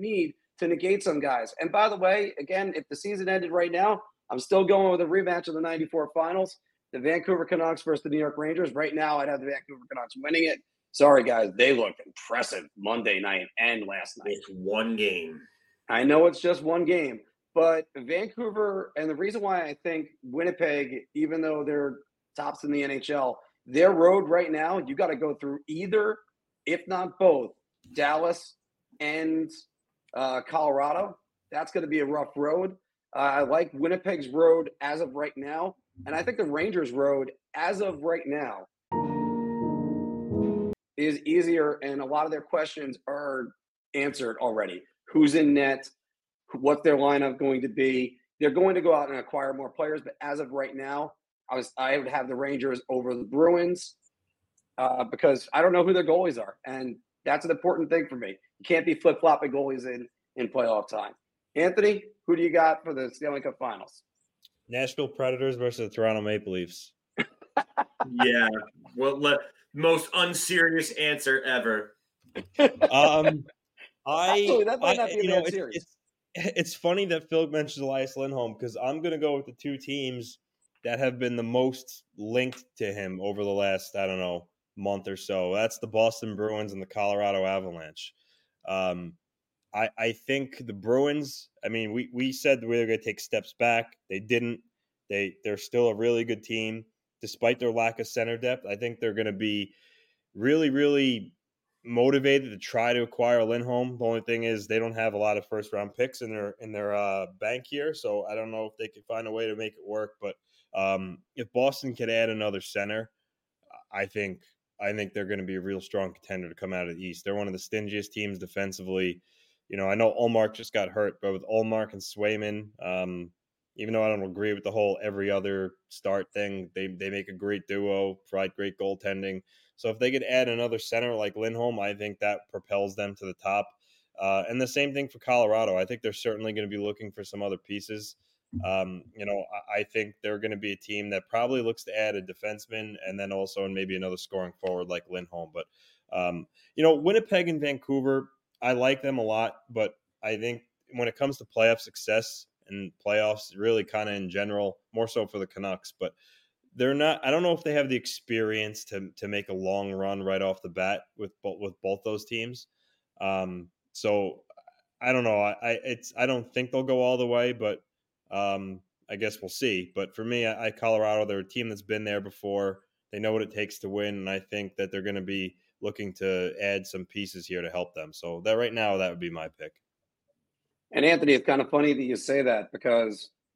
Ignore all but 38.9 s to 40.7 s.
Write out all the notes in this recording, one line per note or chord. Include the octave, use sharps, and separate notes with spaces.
D3 F3 A#3 D#4 A#5
D3 F3 A#3 D#4
A2 F3 G#3 B3 E4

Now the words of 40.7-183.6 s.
is easier, and a lot of their questions are answered already. Who's in net? What's their lineup going to be? They're going to go out and acquire more players, but as of right now, I was I would have the Rangers over the Bruins uh, because I don't know who their goalies are, and that's an important thing for me. You can't be flip flopping goalies in in playoff time. Anthony, who do you got for the Stanley Cup Finals? Nashville Predators versus the Toronto Maple Leafs yeah. Well, let, most unserious answer ever. Um, I, Actually, that might not be know, it's, it's, it's, funny that Phil mentions Elias Lindholm because I'm going to go with the two teams that have been the most linked to him over the last, I don't know, month or so. That's the Boston Bruins and the Colorado Avalanche. Um, I, I think the Bruins, I mean, we, we said we were going to take steps back. They didn't. They, they're still a really good team despite their lack of center depth. I think they're going to be really, really motivated to try to acquire Lindholm. The only thing is they don't have a lot of first round picks in their in their uh, bank here, so I don't know if they can find a way to make it work. But um, if Boston could add another center, I think I think they're going to be a real strong contender to come out of the East. They're one of the stingiest teams defensively. You know, I know Ullmark just got hurt, but with Ullmark and Swayman, um, even though I don't agree with the whole every other start thing, they they make a great duo, provide great goaltending. So if they could add another center like Lindholm, I think that propels them to the top. Uh, and the same thing for Colorado. I think they're certainly going to be looking for some other pieces. Um, you know, I, I think they're going to be a team that probably looks to add a defenseman and then also and maybe another scoring forward like Lindholm. But um, you know, Winnipeg and Vancouver, I like them a lot, but I think when it comes to playoff success, and playoffs, really kind of in general, more so for the Canucks. But they're not. I don't know if they have the experience to to make a long run right off the bat with with both those teams. Um, so I don't know. I, I it's I don't think they'll go all the way, but um, I guess we'll see. But for me, I, I Colorado. They're a team that's been there before. They know what it takes to win, and I think that they're going to be looking to add some pieces here to help them. So that right now, that would be my pick. And Anthony, it's kind of funny that you say that because